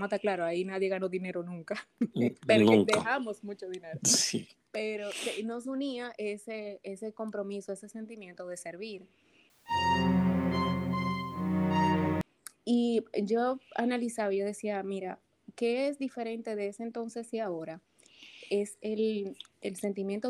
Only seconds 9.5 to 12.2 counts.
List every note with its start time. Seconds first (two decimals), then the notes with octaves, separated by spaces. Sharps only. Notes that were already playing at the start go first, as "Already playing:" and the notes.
9.71 F2 C3 F#3 A#5
10.52 C6
10.92 C6
11.32 F#2 D#3 F#3
11.72 A#5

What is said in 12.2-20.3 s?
Y yo analizaba yo decía, mira, ¿qué es diferente de ese entonces y ahora? Es el, el sentimiento